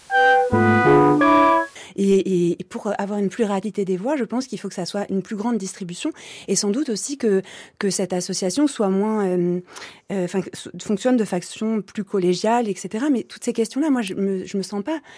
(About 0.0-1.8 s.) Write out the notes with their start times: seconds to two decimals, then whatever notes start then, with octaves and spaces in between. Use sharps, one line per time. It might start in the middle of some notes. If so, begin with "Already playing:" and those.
0.12 B4 G5 G6
0.52 G#2 A3 B3 F4 B4
0.85 D3 D4 F4 G#4
1.21 E4 C#5 D6 G#6